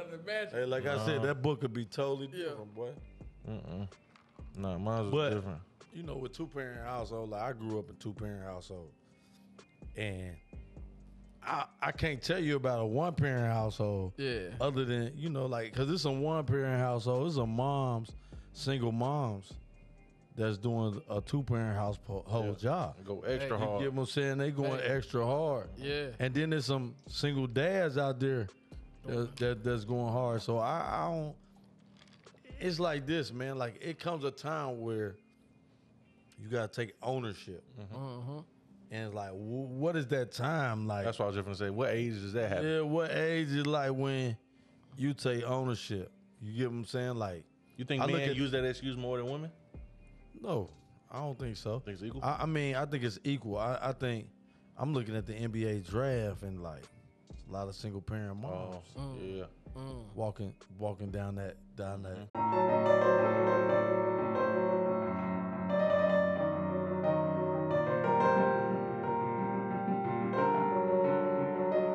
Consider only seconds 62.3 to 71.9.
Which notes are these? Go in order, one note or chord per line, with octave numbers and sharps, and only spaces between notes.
A2 A#5
F#3 A5
A2 D#5
F#3 D5
F#3 C5
A2
A4
F#3
C5
F#3
A2 D5
F#3
F#3
A2
A2 C5
F#3
F#3
A2
F#2
F#2
F#2
F#2
F#2 D5
D#5
F#2 D5
F#2 D#5
D5
F#2
D#3 D5
F#2
F#3
F#3
D#3 D#5
F#2
F#3
D#3
A#2 D5
A#2 C5
G3 A#4
G3 C5
G3 C5
A#2
G3
A#2
A#2 A#4
A#2
G3
G3
G3
G3
A#2
G3
C5
D3 A#4
G2
F#3
F#3
D3
F#3
D3
F#3
F#3 D#5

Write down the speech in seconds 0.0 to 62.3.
card under the mattress. hey, like I said, that book could be totally different, boy. No, mine was But- different. you know, with two parent household, like I grew up in two parent household, and I I can't tell you about a one parent household. Yeah. Other than you know, like, cause it's a one parent household. It's a moms, single moms, that's doing a two parent household job. Go extra Hey, hard. You get what I'm saying? They going Hey. extra hard. Yeah. And then there's some single dads out there that, that that's going hard. So I, I don't. It's like this, man. Like it comes a time where you gotta take ownership, Mm-hmm. And it's like, what is that time like? That's what I was just gonna say. What age does that happen? yeah, what age is like when you take ownership? You get what I'm saying? Like, You think I men at- use that excuse more than women? no, I don't think so. Think it's equal? I, I mean, I think it's equal. I, I think I'm looking at the NBA draft and like a lot of single parent moms. Oh, yeah. walking walking down that down Mm-hmm.